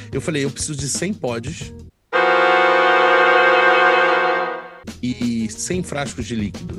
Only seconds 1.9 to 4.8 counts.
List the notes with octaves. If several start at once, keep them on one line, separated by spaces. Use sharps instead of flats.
E3 F3 B3 F#4 A#4 C5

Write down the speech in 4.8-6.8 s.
e 100 frascos de líquido.